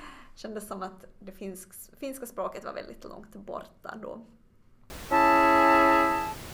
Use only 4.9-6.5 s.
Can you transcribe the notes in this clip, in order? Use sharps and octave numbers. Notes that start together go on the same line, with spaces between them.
C#4 E4 G#4 E5 A5